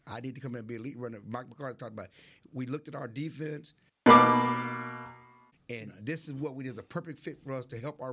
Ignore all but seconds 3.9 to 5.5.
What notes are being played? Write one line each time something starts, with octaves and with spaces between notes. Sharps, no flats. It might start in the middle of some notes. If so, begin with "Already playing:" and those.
B2 A#3 B5 D6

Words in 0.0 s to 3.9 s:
I need to come in and be elite runner. Mike McCarthy talked about we looked at our defense